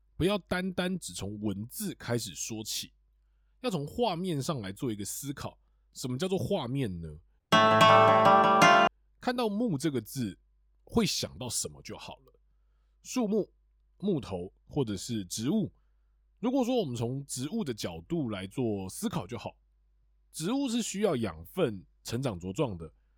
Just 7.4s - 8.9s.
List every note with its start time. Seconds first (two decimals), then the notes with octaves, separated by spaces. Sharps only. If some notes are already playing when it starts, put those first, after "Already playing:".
7.52 A2 A3
7.71 A2
7.81 A3
7.89 G3
8.08 A2
8.25 G3
8.44 G3
8.62 A3 F4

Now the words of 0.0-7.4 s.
不要单单只从文字开始说起，要从画面上来做一个思考。什么叫做画面呢？